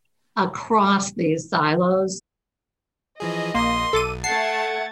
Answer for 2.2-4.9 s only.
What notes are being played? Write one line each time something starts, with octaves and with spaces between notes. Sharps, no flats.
E3 F3 G#4 D#5
A#1 A#3 C6 D#6
B1 A4 D6 D#7
A3 F#5 A5 G#6 A6 C7